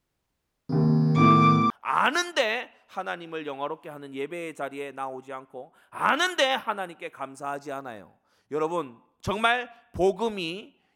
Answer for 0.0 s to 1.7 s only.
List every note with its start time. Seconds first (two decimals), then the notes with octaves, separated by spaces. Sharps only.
0.69 D#2 C3 D#3
1.15 A2 B3 E4 D6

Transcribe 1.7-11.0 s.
아는데 하나님을 영화롭게 하는 예배의 자리에 나오지 않고 아는데 하나님께 감사하지 않아요. 여러분 정말 복음이